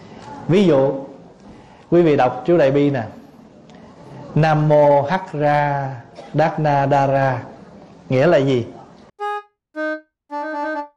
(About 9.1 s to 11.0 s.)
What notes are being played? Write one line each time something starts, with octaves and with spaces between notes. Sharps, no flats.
G#4
D#4
D4
D#4
D4
D#4
D4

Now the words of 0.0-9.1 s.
Ví dụ, quý vị đọc chú đại bi nè. Nam mô hắc ra đát na đa ra. Nghĩa là gì?